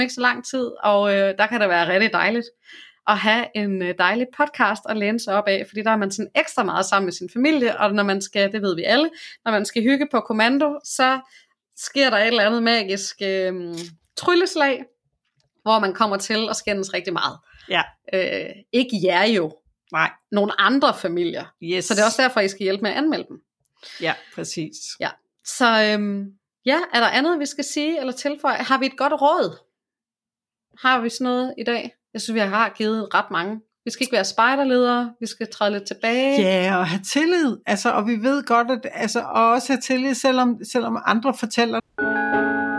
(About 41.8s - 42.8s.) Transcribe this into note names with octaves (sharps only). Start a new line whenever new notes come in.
A3 C#4 G#4 F#6
G#5 G#6
A3 C#4 G#4 F#6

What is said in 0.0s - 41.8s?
ikke så lang tid, og øh, der kan det være rigtig dejligt at have en øh, dejlig podcast at læne sig op af, fordi der er man sådan ekstra meget sammen med sin familie, og når man skal, det ved vi alle, når man skal hygge på kommando, så sker der et eller andet magisk øh, trylleslag, hvor man kommer til at skændes rigtig meget. Ja. Øh, ikke jer jo, Nej. nogle andre familier. Yes. Så det er også derfor, I skal hjælpe med at anmelde dem. Ja, præcis. Så øhm, ja, er der andet, vi skal sige eller tilføje? Har vi et godt råd? Har vi sådan noget i dag? Jeg synes, vi har givet ret mange. Vi skal ikke være spejderledere, vi skal træde lidt tilbage. Ja, og have tillid. Altså, og vi ved godt, at altså, og også have tillid, selvom, selvom andre fortæller